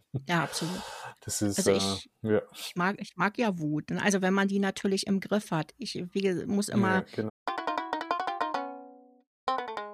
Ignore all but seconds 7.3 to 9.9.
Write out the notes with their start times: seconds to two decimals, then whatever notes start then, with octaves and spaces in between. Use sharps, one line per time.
7.47 F4 G4
7.58 E4 F#4
7.67 D#4 F4
7.78 E4 F#4
7.93 D#4
8.01 E4
8.11 F4
8.20 F#4
8.27 F4 G4
8.41 D#4 F4
8.54 B3 C#4
9.48 C4
9.58 B3
9.68 A3
9.77 G#3